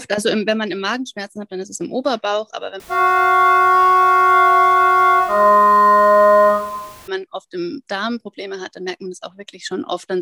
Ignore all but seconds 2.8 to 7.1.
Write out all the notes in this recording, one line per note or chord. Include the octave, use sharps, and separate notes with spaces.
F#4 F5
G#3 D#5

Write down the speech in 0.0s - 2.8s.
Oft, also im, wenn man im Magenschmerzen hat, dann ist es im Oberbauch, aber wenn